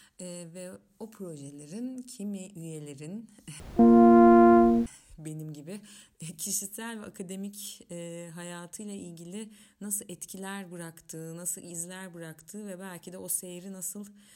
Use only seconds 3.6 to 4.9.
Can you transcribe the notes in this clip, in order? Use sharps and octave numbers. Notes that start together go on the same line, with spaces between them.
A#3 F4